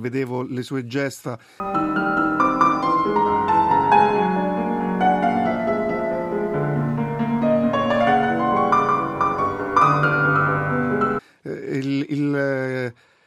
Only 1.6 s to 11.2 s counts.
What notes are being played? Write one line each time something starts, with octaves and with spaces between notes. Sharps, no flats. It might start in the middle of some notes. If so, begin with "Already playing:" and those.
Already playing: G3 D#6
D#3 E6
G3 F6
D#3 E6
C4 D6
D#3 D6
E3 C6
G#3
A#5
F#2
E3 A5
C#3 A#5
G#3 G#5
F#3
D4
A#3
F#3
D4 F#5
A#2 F5
F3 E5
G#3 E5
F3 E5
F3
G#3
D3
A#2
A#3
A#3
A#2 D#5
A#2
C#5
A#2
D5
F5
C#3 F#5
F#5
E3
C6
G3
C#6
C#3 D6
D6
E3
F#2
D6
G2 C#6
G2
D6
D3 D#6
D3 F6
G2
E6
G2
B2
G#3
E6